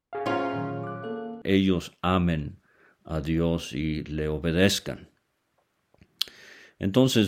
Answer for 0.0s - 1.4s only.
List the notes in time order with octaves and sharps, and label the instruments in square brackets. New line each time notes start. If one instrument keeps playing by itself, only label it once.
[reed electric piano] G#4 F5
[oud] C#4 F4 [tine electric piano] C5 A#5
[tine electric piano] A#2 D#3 F#3
D6 F#6
A#3 A4 F5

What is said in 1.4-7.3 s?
ellos amen a Dios y le obedezcan. Entonces,